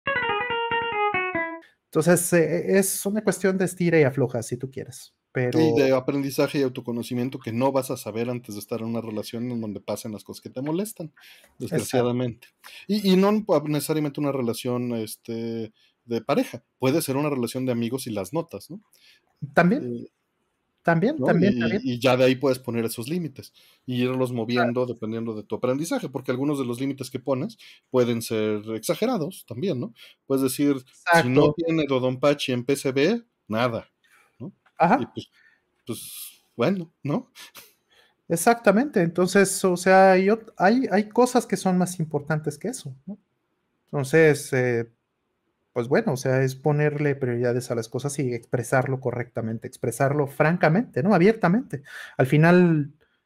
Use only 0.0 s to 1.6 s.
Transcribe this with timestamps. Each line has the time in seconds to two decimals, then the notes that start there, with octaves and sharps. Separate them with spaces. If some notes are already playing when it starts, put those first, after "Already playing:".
0.07 C#5
0.16 B4
0.22 A#4
0.29 G#4
0.41 B4
0.50 A#4
0.71 A#4
0.82 A#4
0.92 G#4
1.14 F#4
1.35 E4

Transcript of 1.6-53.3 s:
Entonces, eh, es una cuestión de estira y afloja, si tú quieres. Pero... Y de aprendizaje y autoconocimiento que no vas a saber antes de estar en una relación en donde pasen las cosas que te molestan, desgraciadamente. Y, no necesariamente una relación este, de pareja, puede ser una relación de amigos y las notas, ¿no? También. Eh, también, también, y, también. Y ya de ahí puedes poner esos límites y irlos moviendo dependiendo de tu aprendizaje, porque algunos de los límites que pones pueden ser exagerados también, ¿no? Puedes decir, si no tiene Dodonpachi en PCB, nada, ¿no? Ajá. Y pues, pues, bueno, ¿no? Exactamente, entonces, o sea, hay, hay, hay cosas que son más importantes que eso, ¿no? Entonces, eh, pues bueno, o sea, es ponerle prioridades a las cosas y expresarlo correctamente, expresarlo francamente, ¿no? Abiertamente. Al final